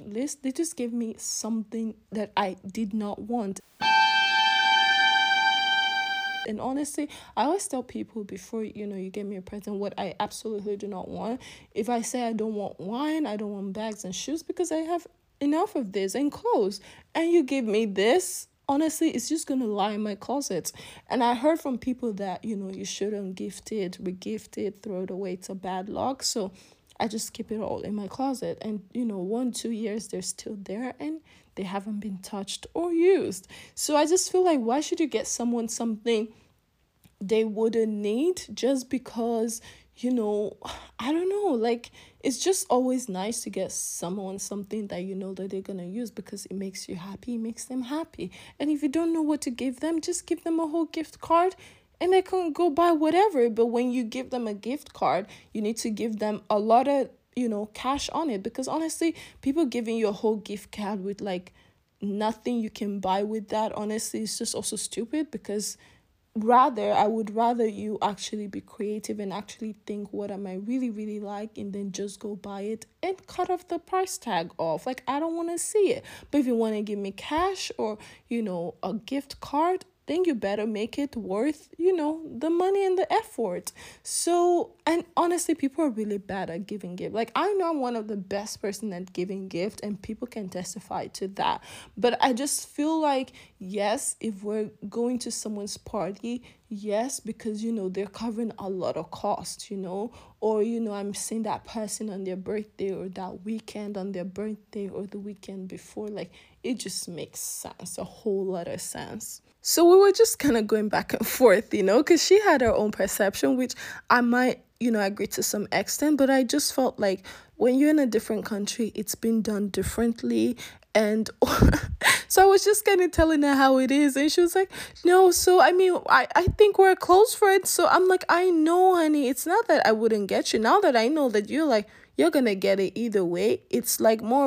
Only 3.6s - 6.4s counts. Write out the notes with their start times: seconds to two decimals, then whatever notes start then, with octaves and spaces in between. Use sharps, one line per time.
3.82 G5 A5 G6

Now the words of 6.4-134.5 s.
And honestly, I always tell people before, you know, you give me a present what I absolutely do not want. If I say I don't want wine, I don't want bags and shoes because I have enough of this and clothes and you give me this honestly it's just gonna lie in my closet. And i heard from people that you know you shouldn't gift it regift it throw it away it's a bad luck so i just keep it all in my closet. And you know one two years they're still there and they haven't been touched or used. So i just feel like why should you get someone something they wouldn't need just because you know, I don't know, like it's just always nice to get someone something that you know that they're gonna use because it makes you happy, it makes them happy. And if you don't know what to give them, just give them a whole gift card and they can go buy whatever. But when you give them a gift card, you need to give them a lot of, you know, cash on it because honestly, people giving you a whole gift card with like nothing you can buy with that, honestly, it's just also stupid because rather i would rather you actually be creative and actually think what am i really really like? and then just go buy it and cut off the price tag off. Like i don't want to see it. But if you want to give me cash or you know a gift card then you better make it worth, you know, the money and the effort. So, and honestly, people are really bad at giving gift. Like I know I'm one of the best person at giving gift and people can testify to that. But I just feel like yes, if we're going to someone's party, yes, because you know they're covering a lot of cost, you know, or you know, I'm seeing that person on their birthday or that weekend on their birthday or the weekend before, like it just makes sense, a whole lot of sense. So we were just kind of going back and forth, you know, because she had her own perception, which I might, you know, agree to some extent, but I just felt like when you're in a different country, it's been done differently. And so I was just kind of telling her how it is. And she was like, no, so I mean, I, I think we're close friends. So I'm like, I know, honey, it's not that I wouldn't get you. Now that I know that you're like, you're gonna get it either way. It's like more